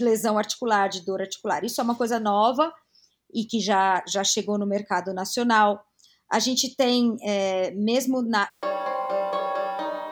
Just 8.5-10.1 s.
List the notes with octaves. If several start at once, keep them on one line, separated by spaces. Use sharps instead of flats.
G3 C#5
C4
G3
G3 C#5
G3
D#4